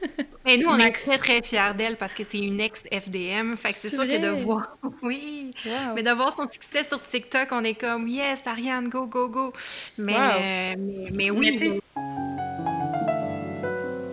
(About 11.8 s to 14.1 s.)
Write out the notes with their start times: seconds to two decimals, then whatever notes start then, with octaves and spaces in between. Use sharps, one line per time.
11.96 C#3 G#5
12.17 F#2 G5
12.37 F#2 F#5
12.58 E3
12.66 G#5
12.80 D3 F#5
12.94 F5
13.01 A3
13.08 E5
13.21 G2
13.42 F#3
13.63 F#3 B4
13.83 C4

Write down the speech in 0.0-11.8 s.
Et nous, on est très, très fiers d'elle parce que c'est une ex-FDM. Fait que c'est sûr que de voir... Oui. Mais d'avoir son succès sur TikTok, on est comme «Yes, Ariane, go, go, go!» Mais, mais, oui,